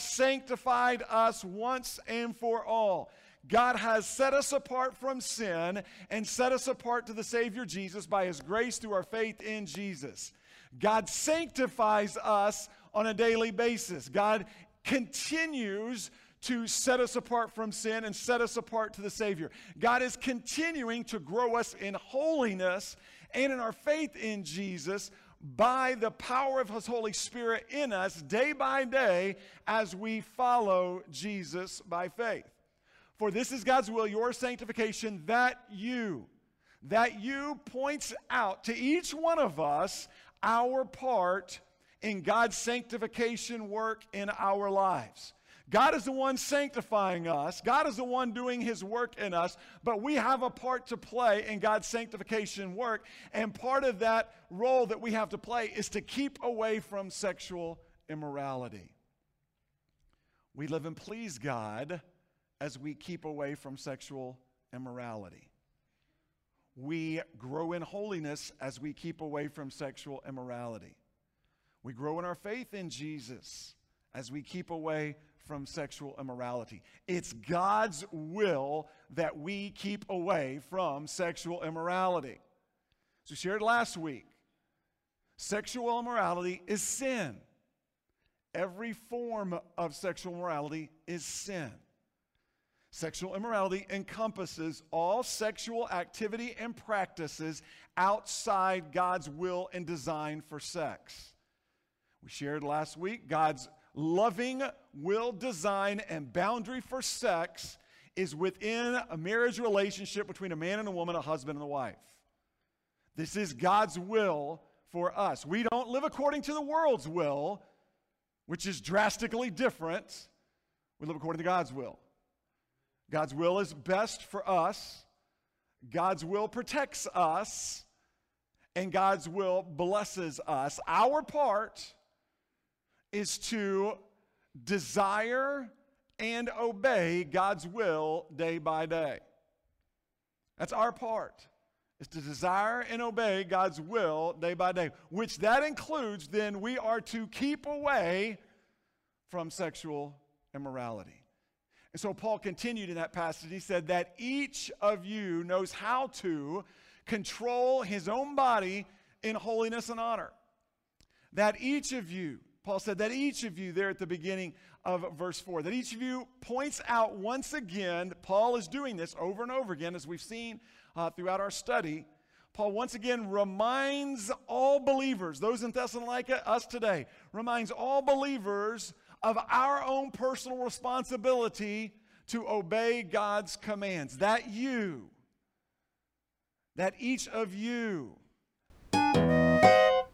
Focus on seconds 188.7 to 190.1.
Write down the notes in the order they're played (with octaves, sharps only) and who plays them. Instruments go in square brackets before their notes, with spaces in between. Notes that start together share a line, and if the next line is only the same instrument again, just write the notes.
[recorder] D4 [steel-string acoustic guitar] G#5
[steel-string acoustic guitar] E2 [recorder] G#3
[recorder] D#5
[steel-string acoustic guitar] C5 F#5